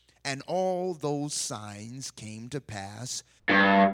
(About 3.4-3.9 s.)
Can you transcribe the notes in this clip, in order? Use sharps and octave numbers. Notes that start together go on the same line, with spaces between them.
G2